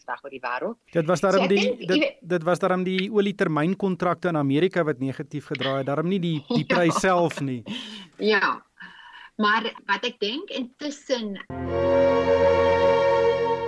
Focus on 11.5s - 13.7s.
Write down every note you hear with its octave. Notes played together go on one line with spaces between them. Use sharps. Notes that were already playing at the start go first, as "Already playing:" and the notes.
Already playing: F2 C3 F3
A#4 C#5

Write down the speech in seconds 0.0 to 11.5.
weg oor die wêreld. Dit was daarom so, die denk, dit, dit was daarom die olietermynkontrakte in Amerika wat negatief gedraai het, daarom nie die die ja. prys self nie. Ja. Maar wat ek dink intussen